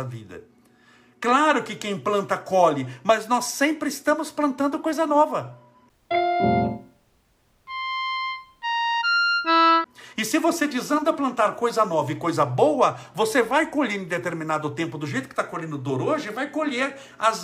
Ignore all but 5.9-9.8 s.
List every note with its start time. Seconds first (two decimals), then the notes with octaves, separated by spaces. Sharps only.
6.11 F4 E5 F5 C7
6.40 F1 A#2 G3
7.70 C6
8.64 A#5
9.03 F6
9.47 E4 E6